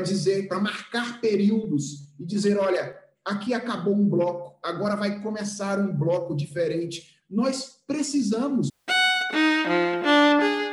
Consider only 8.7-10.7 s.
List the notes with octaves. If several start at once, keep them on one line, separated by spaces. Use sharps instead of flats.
F#5
D#4
F3
D4
G#4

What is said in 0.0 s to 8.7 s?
dizer, para marcar períodos e dizer, olha, aqui acabou um bloco, agora vai começar um bloco diferente. Nós precisamos